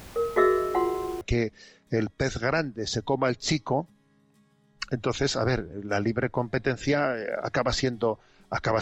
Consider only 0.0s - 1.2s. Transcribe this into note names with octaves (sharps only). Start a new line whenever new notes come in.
A#4
F#4 G#4 D#5 E5 E6
F4 F#5 C6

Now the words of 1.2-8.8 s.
que el pez grande se coma al chico, entonces, a ver, la libre competencia eh, acaba siendo, acaba